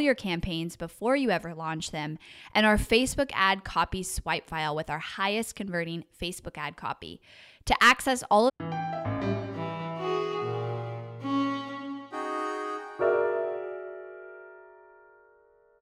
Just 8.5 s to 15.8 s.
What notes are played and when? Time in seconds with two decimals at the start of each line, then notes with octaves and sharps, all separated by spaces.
8.60 E3
8.72 G5
8.93 E5
9.05 A1
9.22 G3
9.54 E3
9.97 F#4 G#4
10.41 A#2
11.22 C#4
12.12 D#4 F#4 G#4 G5
12.99 F#4 G#4 A#4 D5 E5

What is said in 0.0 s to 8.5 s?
your campaigns before you ever launch them, and our Facebook ad copy swipe file with our highest converting Facebook ad copy. To access all